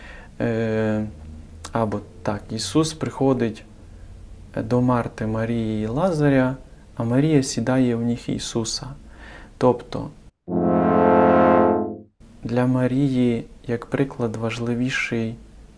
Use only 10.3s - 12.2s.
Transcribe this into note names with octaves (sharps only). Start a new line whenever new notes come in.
F2 G#2 F3 A3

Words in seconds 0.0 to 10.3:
Е, або так, Ісус приходить до Марти Марії і Лазаря, а Марія сідає в них Ісуса. Тобто